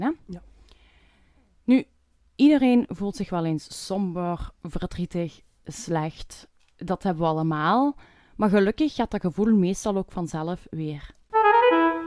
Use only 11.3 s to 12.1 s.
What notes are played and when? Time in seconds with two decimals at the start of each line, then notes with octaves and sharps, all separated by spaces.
11.35 A4
11.44 G#4
11.53 A#4
11.62 B4
11.71 E4